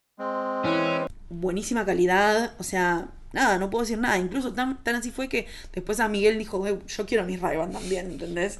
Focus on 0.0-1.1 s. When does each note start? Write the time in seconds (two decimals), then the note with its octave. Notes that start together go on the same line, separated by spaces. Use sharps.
0.19 G#3 C4
0.65 E3 C#4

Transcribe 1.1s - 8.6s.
buenísima calidad, o sea, nada, no puedo decir nada, incluso tan, tan así fue que después a Miguel dijo, "Güey, yo quiero mis ray también, ¿entendés?